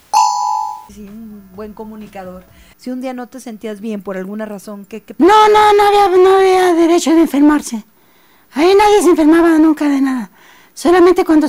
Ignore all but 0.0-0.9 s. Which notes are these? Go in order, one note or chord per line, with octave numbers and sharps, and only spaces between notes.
G#5 A5 B5